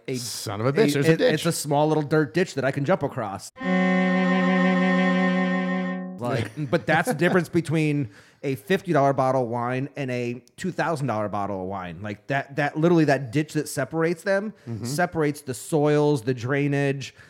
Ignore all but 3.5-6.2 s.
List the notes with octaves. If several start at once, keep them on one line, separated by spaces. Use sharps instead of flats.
F#3 C4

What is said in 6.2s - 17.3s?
Like, but that's the difference between a fifty dollar bottle of wine and a two thousand dollar bottle of wine. Like that that literally that ditch that separates them Mm-hmm. separates the soils, the drainage,